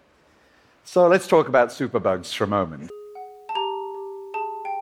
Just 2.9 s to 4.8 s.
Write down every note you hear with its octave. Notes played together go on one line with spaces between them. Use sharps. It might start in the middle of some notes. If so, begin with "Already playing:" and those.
Already playing: G#4
F#5
A5
G4 A#5
G4
G#4 A5
G5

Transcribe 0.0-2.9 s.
So let's talk about superbugs for a moment.